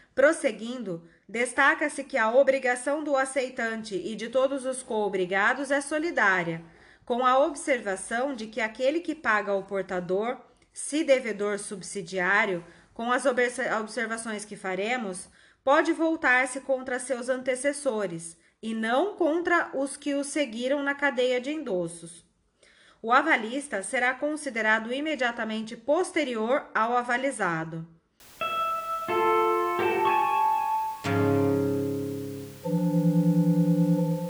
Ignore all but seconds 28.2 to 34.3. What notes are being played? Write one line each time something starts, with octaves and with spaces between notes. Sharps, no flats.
E5
F4 A4
G4 A#4 F#5 G5 A5
G#5 A5 C#6
G#2 C#3 F3
E3 F3 D4